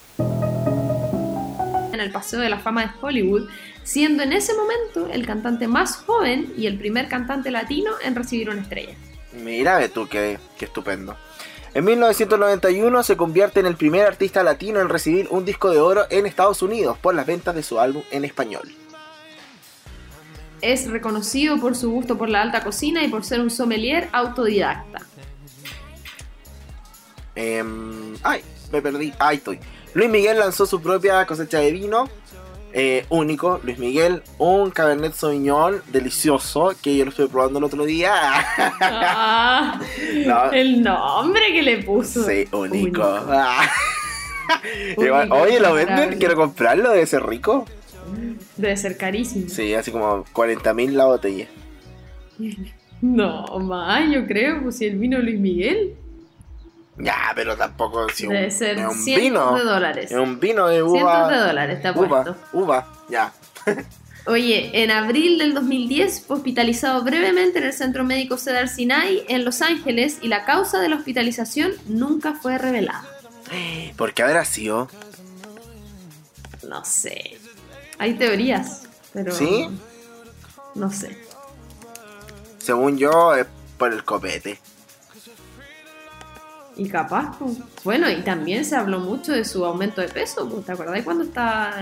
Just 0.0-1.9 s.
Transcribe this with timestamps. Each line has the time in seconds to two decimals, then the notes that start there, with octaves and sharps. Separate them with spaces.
0.19 E1 D#5
0.31 E5
0.42 D#5
0.55 E5
0.66 C#3 D#5
0.77 E5
0.89 D#5
1.03 D#5
1.13 C2 E5
1.36 G5
1.59 B2 F#5
1.74 F#5